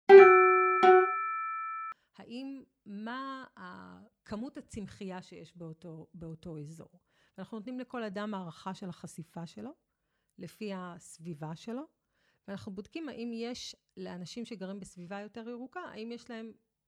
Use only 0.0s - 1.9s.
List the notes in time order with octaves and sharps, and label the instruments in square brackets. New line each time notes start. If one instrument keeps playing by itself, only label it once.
[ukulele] G4
[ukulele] F#4 [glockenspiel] E6 A6 D7
[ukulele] F#4